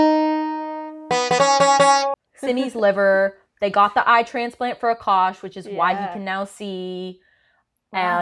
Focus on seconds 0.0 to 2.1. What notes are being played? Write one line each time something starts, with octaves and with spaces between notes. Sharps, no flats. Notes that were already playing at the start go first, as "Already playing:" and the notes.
Already playing: D#4
B3
B3
C#4
C#4
C#4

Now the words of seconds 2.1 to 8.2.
Simi's liver they got the eye transplant for Akash which is why he can now see Wow.